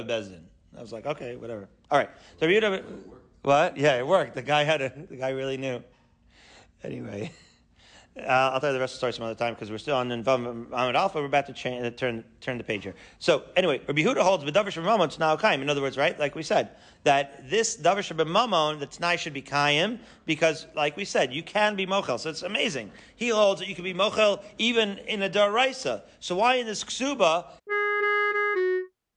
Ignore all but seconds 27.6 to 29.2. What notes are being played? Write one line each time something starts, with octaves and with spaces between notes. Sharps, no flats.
G#4
G#4
G#4
F#4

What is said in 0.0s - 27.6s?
to Bezdin. I was like, okay, whatever. All right. So what? Yeah, it worked. The guy had a. The guy really knew. Anyway. Uh, I'll tell you the rest of the story some other time because we're still on Amid Alpha. We're about to change, uh, turn turn the page here. So anyway, Rabbi Huda holds Davar Mamon now kaim. In other words, right, like we said, that this Davar Mamon, the Tanai should be kaim because, like we said, you can be mochel. So it's amazing. He holds that you can be mochel even in a daraisa. So why in this ksuba